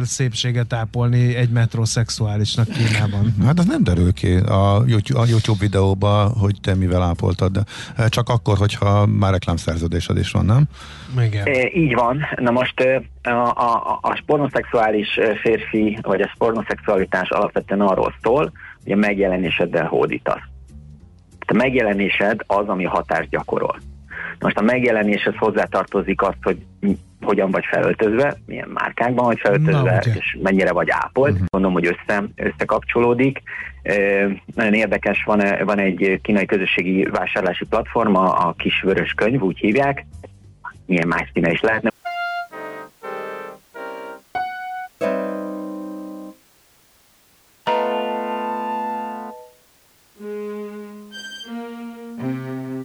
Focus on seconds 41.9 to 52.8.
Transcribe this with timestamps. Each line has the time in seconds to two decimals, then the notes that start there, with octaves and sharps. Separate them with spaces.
42.05 F5
42.52 D3 G3 A3 C4 D#4
43.03 D#3 G3 G#3 C4 G4 A4
43.76 G3 C4 C#4 E4 A#4
44.35 F#5
45.01 G3 C4 D#4 B4 C#5 E5
47.67 A3 B3 F4 B4 D#5 A5 A#5
50.19 G#3
51.14 G6
51.47 A#3
52.17 C3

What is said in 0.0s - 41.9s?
szépséget ápolni egy metrosexuálisnak Kínában. Hát az nem derül ki a YouTube, a YouTube videóba, hogy te mivel ápoltad, de eh, csak akkor, hogyha már reklámszerződésed is van, nem? Igen. E, így van. Na most e, a, a, a spornoszexuális e, férfi, vagy a spornoszexualitás alapvetően arról szól, hogy a megjelenéseddel hódítasz. A megjelenésed az, ami hatást gyakorol. Most a megjelenéshez hozzátartozik azt, hogy hogyan vagy felöltözve, milyen márkákban vagy felöltözve, Na, és mennyire vagy ápolt. Uh-huh. Mondom, hogy össze, összekapcsolódik. E, nagyon érdekes, van, van egy kínai közösségi vásárlási platform, a, a Kis Vörös Könyv, úgy hívják, milyen más színe is lehetne